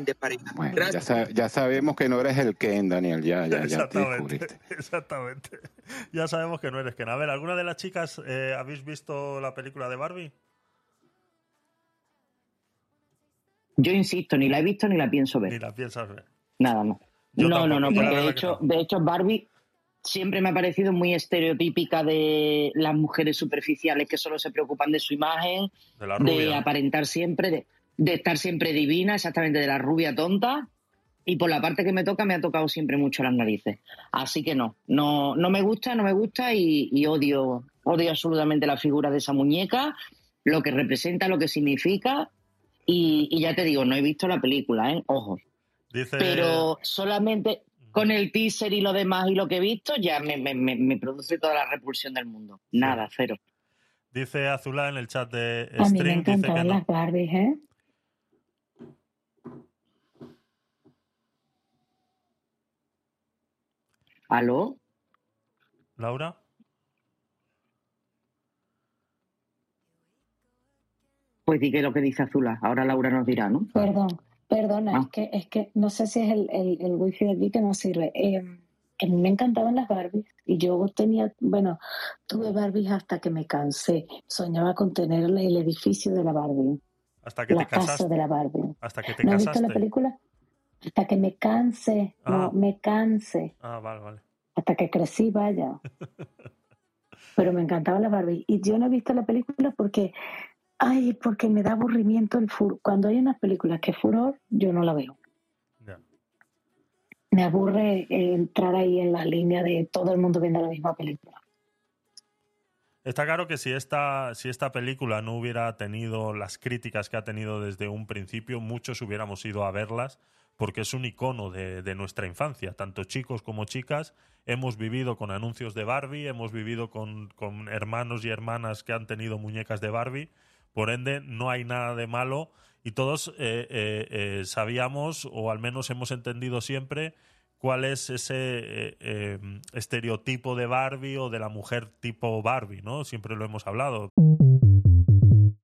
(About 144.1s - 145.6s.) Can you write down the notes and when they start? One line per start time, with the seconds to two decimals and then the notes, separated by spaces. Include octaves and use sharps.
144.18 D#3
144.40 C3
144.63 G2
144.85 F2
145.08 G2
145.22 G2
145.31 G#2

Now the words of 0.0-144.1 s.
de pareja. Bueno, ya, sabemos que no eres el Ken, Daniel. Ya, ya, ya te Exactamente, descubriste. exactamente. Ya sabemos que no eres Ken. A ver, ¿alguna de las chicas eh, habéis visto la película de Barbie? Yo insisto, ni la he visto ni la pienso ver. Ni la piensas ver. Nada, no. Yo no, no, no, porque de hecho, de hecho Barbie siempre me ha parecido muy estereotípica de las mujeres superficiales que solo se preocupan de su imagen, De la de aparentar siempre, de, de estar siempre divina, exactamente de la rubia tonta. Y por la parte que me toca, me ha tocado siempre mucho las narices. Así que no, no, no me gusta, no me gusta y, y odio, odio absolutamente la figura de esa muñeca, lo que representa, lo que significa. Y, y ya te digo, no he visto la película, ¿eh? Ojo Dice, pero solamente con el teaser y lo demás y lo que he visto ya me, me- me- me produce toda la repulsión del mundo. Nada, cero. dice Azulá en el chat de A mí me Stream, dice que encantaban no. las Barbies, ¿eh? ¿Aló? ¿Laura? Pues di que lo que dice Azula. Ahora Laura nos dirá, ¿no? Perdón, perdona, Ah. es que es que no sé si es el, el, el wifi de aquí que no sirve. Eh, a mí me encantaban las Barbies y yo tenía, bueno, tuve Barbies hasta que me cansé. Soñaba con tener el edificio de la Barbie, Hasta que la te casa casaste. de la Barbie. Hasta que te ¿No has visto la película? Hasta que me canse, Ah. no, me canse, Ah, vale, vale. hasta que crecí, vaya. Pero me encantaba la Barbie. Y yo no he visto la película porque, ay, porque me da aburrimiento el furor. Cuando hay unas películas que es furor, yo no la veo. Me aburre eh, entrar ahí en la línea de todo el mundo viendo la misma película. Está claro que si esta, si esta película no hubiera tenido las críticas que ha tenido desde un principio, muchos hubiéramos ido a verlas porque es un icono de, de nuestra infancia. Tanto chicos como chicas hemos vivido con anuncios de Barbie, hemos vivido con, con hermanos y hermanas que han tenido muñecas de Barbie. Por ende, no hay nada de malo. Y todos eh, eh, eh, sabíamos, o al menos hemos entendido siempre, cuál es ese estereotipo de Barbie o de la mujer tipo Barbie, ¿no? Siempre lo hemos hablado,